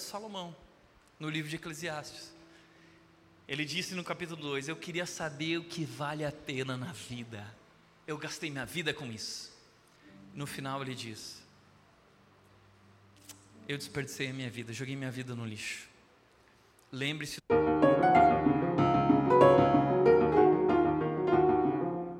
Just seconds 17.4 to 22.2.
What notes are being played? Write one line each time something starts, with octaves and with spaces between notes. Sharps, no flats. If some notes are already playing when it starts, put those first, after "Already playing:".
D#2 A#4
D#2
C#3 C#5
F3 F#5
D#2 F5
D#2
C#3
F3
C#2
C#2
C#3
F#3 B4
C#2 C#5
C#2
C#3
F#3
D#2 A#4
D#2
G#4
D#3 F#4
F#3
D#2 F4
D#2
D#3
F#3
F4
D#2 F#4
D#2
C#3
F3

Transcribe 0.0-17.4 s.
de Salomão, no livro de Eclesiastes. Ele disse no capítulo 2: Eu queria saber o que vale a pena na vida. Eu gastei minha vida com isso. No final ele diz: Eu desperdicei a minha vida, joguei minha vida no lixo. Lembre-se